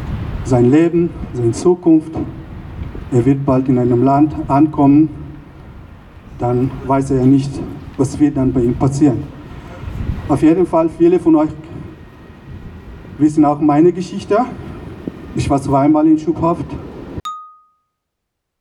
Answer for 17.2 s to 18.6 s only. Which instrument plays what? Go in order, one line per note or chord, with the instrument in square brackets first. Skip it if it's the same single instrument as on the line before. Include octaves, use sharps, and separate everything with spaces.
[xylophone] D#6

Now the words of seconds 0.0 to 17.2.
sein Leben, seine Zukunft. Er wird bald in einem Land ankommen, dann weiß er nicht, was wird dann bei ihm passieren. Auf jeden Fall, viele von euch wissen auch meine Geschichte. Ich war zweimal in Schubhaft.